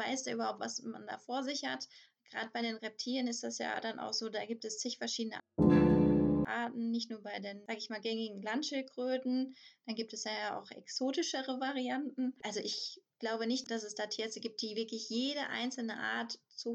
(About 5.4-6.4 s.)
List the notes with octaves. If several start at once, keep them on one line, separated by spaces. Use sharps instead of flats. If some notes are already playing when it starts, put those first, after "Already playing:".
D2 D3 F3 G#3 B3